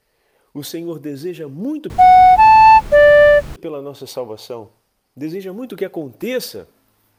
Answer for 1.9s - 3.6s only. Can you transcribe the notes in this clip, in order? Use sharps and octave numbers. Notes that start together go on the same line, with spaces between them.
F#5
A5
D5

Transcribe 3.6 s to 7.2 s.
pela nossa salvação, deseja muito que aconteça